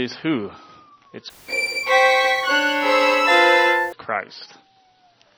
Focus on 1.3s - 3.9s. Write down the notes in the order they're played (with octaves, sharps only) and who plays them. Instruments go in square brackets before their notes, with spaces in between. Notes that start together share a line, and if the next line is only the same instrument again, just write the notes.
[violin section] D7
[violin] C5 G5 [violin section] C#6 B6
[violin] D4 C#5 [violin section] F#6
[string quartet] G#4 C5 [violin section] B5 E6
[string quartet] F4 B4 F5 [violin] C5 [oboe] A5